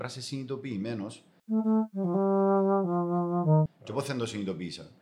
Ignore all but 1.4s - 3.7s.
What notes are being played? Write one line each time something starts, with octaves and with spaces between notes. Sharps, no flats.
A3
A3
G3
F3
G3
F3
D#3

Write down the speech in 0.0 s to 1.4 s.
είσαι συνειδητοποιημένος,